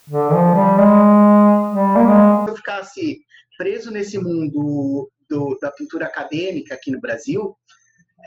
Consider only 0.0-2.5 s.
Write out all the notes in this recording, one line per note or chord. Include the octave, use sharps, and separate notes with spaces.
D3
F3
G3
G#3
G3
A#3
G#3